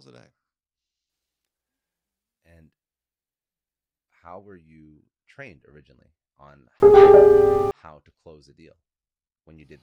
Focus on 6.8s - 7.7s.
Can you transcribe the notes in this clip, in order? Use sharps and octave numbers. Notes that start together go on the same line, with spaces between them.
G#4
G4
G#4
D5